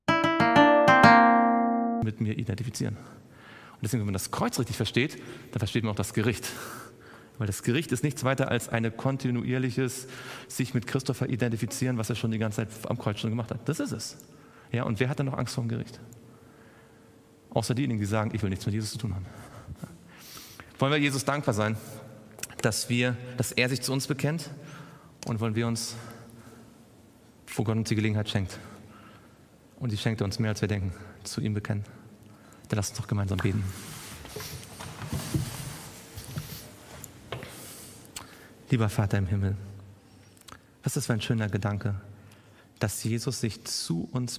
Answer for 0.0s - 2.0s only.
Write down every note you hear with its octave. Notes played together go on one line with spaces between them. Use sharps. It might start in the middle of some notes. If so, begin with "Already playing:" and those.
E4
E4
A#3
D4
C4
A#3